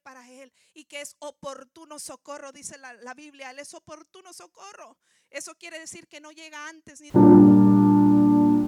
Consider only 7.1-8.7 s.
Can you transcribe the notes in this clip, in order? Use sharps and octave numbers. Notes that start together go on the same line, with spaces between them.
A#2 G3 A#3 D4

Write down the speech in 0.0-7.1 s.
para Él y que es oportuno socorro, dice la, Biblia, Él es oportuno socorro. Eso quiere decir que no llega antes ni